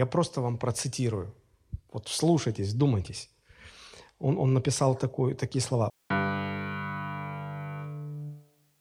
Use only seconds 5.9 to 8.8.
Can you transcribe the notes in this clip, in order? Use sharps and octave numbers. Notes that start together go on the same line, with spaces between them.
G2 D3